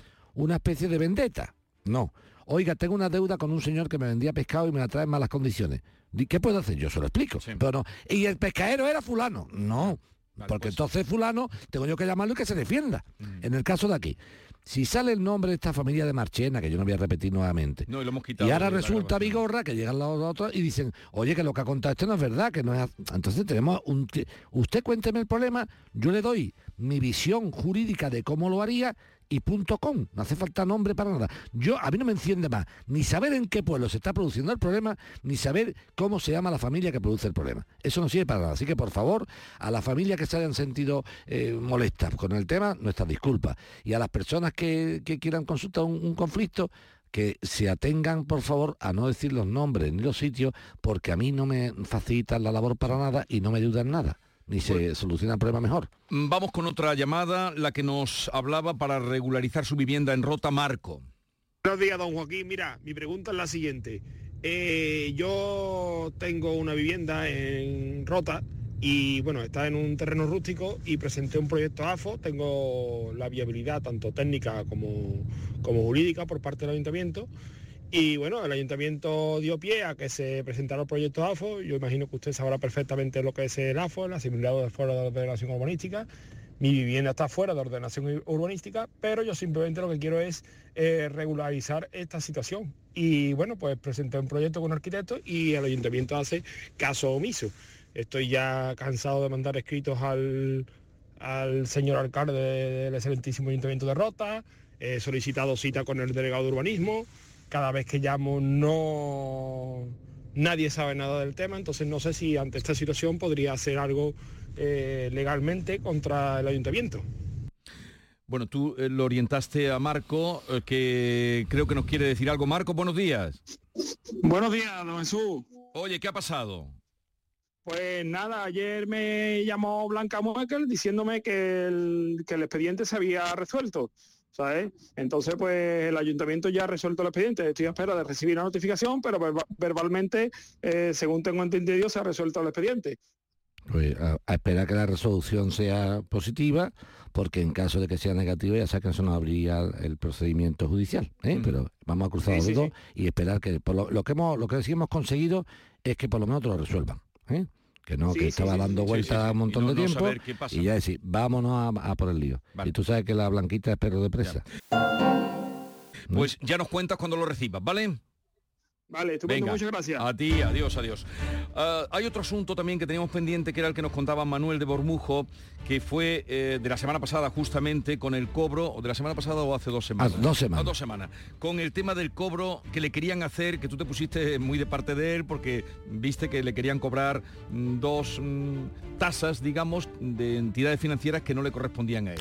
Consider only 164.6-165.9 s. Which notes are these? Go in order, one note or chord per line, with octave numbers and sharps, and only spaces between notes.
D#2 F5
D#3 G3 C4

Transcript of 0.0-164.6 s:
una especie de vendetta. No. Oiga, tengo una deuda con un señor que me vendía pescado y me la trae en malas condiciones. Di- ¿Qué puedo hacer? Yo se lo explico. Pero no. Y el pescadero era fulano. No. porque entonces fulano tengo yo que llamarlo y que se defienda. En el caso de aquí. Si sale el nombre de esta familia de Marchena, que yo no voy a repetir nuevamente, No, y lo hemos quitado. y ahora resulta. Vigorra que llegan los otros y dicen, oye, que lo que ha contado este no es verdad, que no es... a-". Entonces tenemos un... Usted cuénteme el problema, yo le doy mi visión jurídica de cómo lo haría y punto com. No hace falta nombre para nada. Yo, a mí no me enciende más ni saber en qué pueblo se está produciendo el problema, ni saber cómo se llama la familia que produce el problema. Eso no sirve para nada. Así que, por favor, a las familias que se hayan sentido eh, molestas con el tema, nuestras disculpas. Y a las personas que, quieran consultar un, un conflicto, que se atengan, por favor, a no decir los nombres ni los sitios, porque a mí no me facilitan la labor para nada y no me ayudan nada, ni se soluciona el problema mejor. Mm, Vamos con otra llamada, la que nos hablaba para regularizar su vivienda en Rota Marco. Buenos días, don Joaquín. Mira, mi pregunta es la siguiente. Eh, yo tengo una vivienda en Rota y bueno, está en un terreno rústico y presenté un proyecto AFO. Tengo la viabilidad tanto técnica como, como jurídica por parte del ayuntamiento. Y bueno, el ayuntamiento dio pie a que se presentara el proyecto AFO. Yo imagino que usted sabrá perfectamente lo que es el AFO, el asimilado de fuera de ordenación urbanística. Mi vivienda está fuera de ordenación urbanística, pero yo simplemente lo que quiero es eh, regularizar esta situación. Y bueno, pues presenté un proyecto con un arquitecto y el ayuntamiento hace caso omiso. Estoy ya cansado de mandar escritos al, al señor alcalde del excelentísimo ayuntamiento de Rota, he solicitado cita con el delegado de urbanismo, cada vez que llamo no nadie sabe nada del tema, entonces no sé si ante esta situación podría hacer algo eh, legalmente contra el ayuntamiento. Bueno, tú eh, lo orientaste a Marco, eh, que creo que nos quiere decir algo. Marco, buenos días. Buenos días, don Jesús. Oye, ¿qué ha pasado? Pues nada, ayer me llamó Blanca Muekel diciéndome que el, que el expediente se había resuelto, ¿sabes? Entonces, pues el ayuntamiento ya ha resuelto el expediente. Estoy a espera de recibir la notificación, pero verba- verbalmente, eh, según tengo entendido, se ha resuelto el expediente. Pues a, a esperar que la resolución sea positiva, porque en caso de que sea negativa ya saben que no habría el procedimiento judicial. ¿eh? Pero vamos a cruzar Sí, los sí, dedos y esperar que por lo, lo que hemos lo que sí hemos conseguido es que por lo menos te lo resuelvan. ¿eh? Que no, Sí, que sí, estaba sí, dando vueltas un montón no- de tiempo saber qué pasa. y ya decir, vámonos a, a por el lío. Y tú sabes que la blanquita es perro de presa.